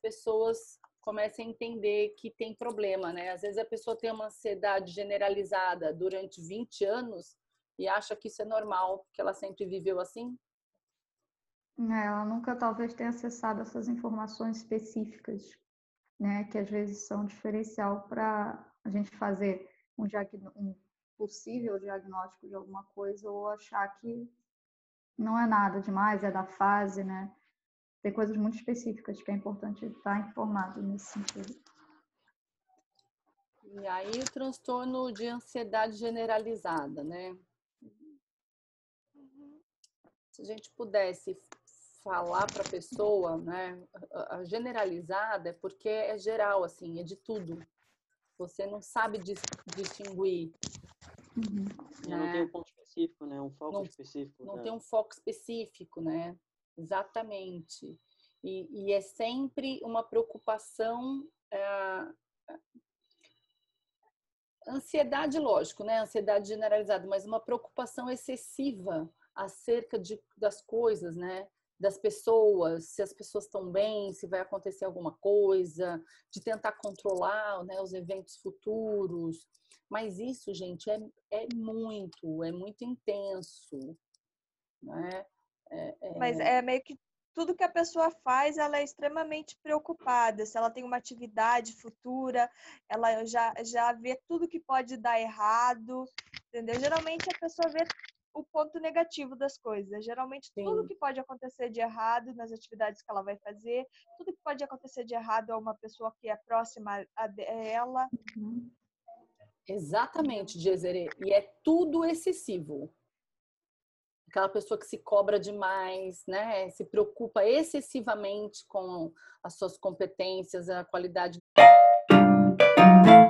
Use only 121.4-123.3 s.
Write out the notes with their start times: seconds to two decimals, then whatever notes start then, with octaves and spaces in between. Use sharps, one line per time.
121.58 D5 D#5 F5 G#5 A#5
122.10 C2 G#2 G3 D4 F4 G4
122.60 B4 D5
122.77 F#3 G3 D#4 F4
123.04 A2 E3 A3 E4 F5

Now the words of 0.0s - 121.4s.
pessoas começam a entender que tem problema, né? Às vezes a pessoa tem uma ansiedade generalizada durante 20 anos e acha que isso é normal, porque ela sempre viveu assim? É, ela nunca talvez tenha acessado essas informações específicas, né, que às vezes são diferencial para a gente fazer um, um possível diagnóstico de alguma coisa ou achar que não é nada demais, é da fase, né? Tem coisas muito específicas que é importante estar informado nesse sentido. E aí o transtorno de ansiedade generalizada, né? Se a gente pudesse falar para a pessoa, né, a generalizada é porque é geral, assim, é de tudo. Você não sabe distinguir. Uhum. Né? Não tem um ponto específico, né? Um foco não, específico. Não né? tem um foco específico, né? Exatamente. E, e é sempre uma preocupação. É, ansiedade, lógico, né? Ansiedade generalizada, mas uma preocupação excessiva acerca de, das coisas, né? Das pessoas, se as pessoas estão bem, se vai acontecer alguma coisa, de tentar controlar né, os eventos futuros. Mas isso, gente, é, é muito, é muito intenso. Né? É, é... Mas é meio que tudo que a pessoa faz, ela é extremamente preocupada. Se ela tem uma atividade futura, ela já, já vê tudo que pode dar errado, entendeu? Geralmente a pessoa vê o ponto negativo das coisas. Geralmente Sim. tudo que pode acontecer de errado nas atividades que ela vai fazer, tudo que pode acontecer de errado a uma pessoa que é próxima a ela. Uhum. Exatamente, Gezere. E é tudo excessivo aquela pessoa que se cobra demais, né? Se preocupa excessivamente com as suas competências, a qualidade